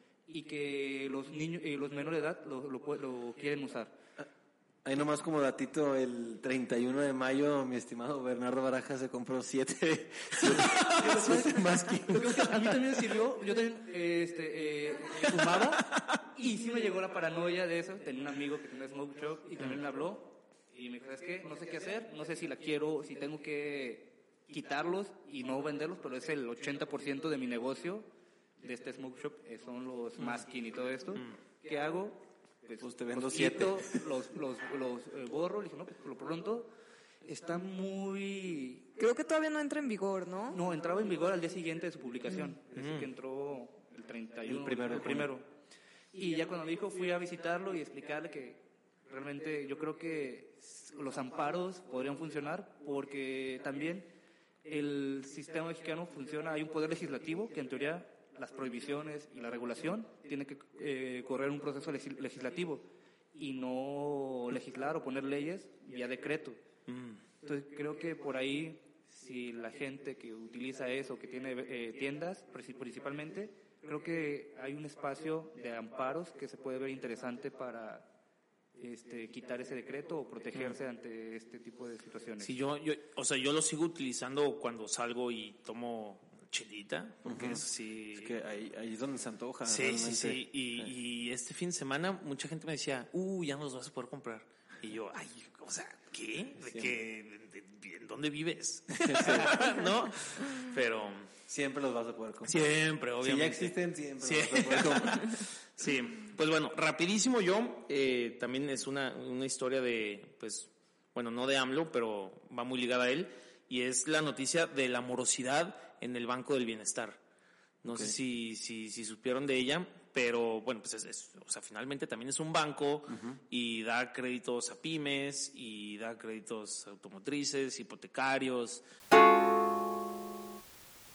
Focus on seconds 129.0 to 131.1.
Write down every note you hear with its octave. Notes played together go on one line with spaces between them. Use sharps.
G#3 C#4 F4 F#4 A4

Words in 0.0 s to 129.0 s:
y que los niños y los menores de edad lo, lo lo quieren usar. Ahí nomás como datito, el 31 de mayo, mi estimado Bernardo Baraja se compró siete, siete más que... A mí también me sirvió, yo también este, eh, fumaba y sí me llegó la paranoia de eso. Tenía un amigo que tenía smoke shop y también me habló y me dijo, es que no sé qué hacer, no sé si la quiero, si tengo que quitarlos y no venderlos, pero es el 80% de mi negocio de este smoke shop, eh, son los masking y todo esto. ¿Qué hago? Pues te vendo los siete. quito, los, los, los eh, borro, le dije, no, pues por lo pronto está muy Creo que todavía no entra en vigor, ¿no? no, entraba en vigor al día siguiente de su publicación. Dice que entró el 31. El primero de el primero. Y ya cuando me dijo, fui a visitarlo y explicarle que realmente yo creo que los amparos podrían funcionar porque también el sistema mexicano funciona, hay un poder legislativo que en teoría las prohibiciones y la regulación tiene que eh, correr un proceso legis- legislativo y no legislar o poner leyes vía decreto. Entonces creo que por ahí, si la gente que utiliza eso, que tiene eh, tiendas princi- principalmente, creo que hay un espacio de amparos que se puede ver interesante para este, quitar ese decreto o protegerse ante este tipo de situaciones. Sí, yo, yo, o sea, yo lo sigo utilizando cuando salgo y tomo chelita, porque es así. Es que ahí, ahí es donde se antoja. Sí, sí, realmente. sí. Y, y este fin de semana mucha gente me decía, uh, ya no los vas a poder comprar. Y yo, ay, o sea, ¿qué? ¿De Sí. qué? ¿De- de- ¿En dónde vives? ¿No? Pero... Siempre los vas a poder comprar. Siempre, obviamente. Si ya existen, siempre Sí. los vas a poder comprar. Sí, pues bueno, rapidísimo yo, eh, también es una, una historia de, pues, bueno, no de AMLO, pero va muy ligada a él, y es la noticia de la morosidad en el Banco del Bienestar. No sé si, si, si supieron de ella, pero bueno, pues es, es- o sea, finalmente también es un banco y da créditos a pymes y da créditos automotrices, hipotecarios,